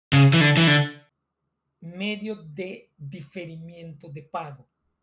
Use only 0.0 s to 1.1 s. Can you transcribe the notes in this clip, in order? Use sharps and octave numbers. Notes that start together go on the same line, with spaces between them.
C#3
E3
D3
E3
D3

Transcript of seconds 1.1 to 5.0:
medio de diferimiento de pago.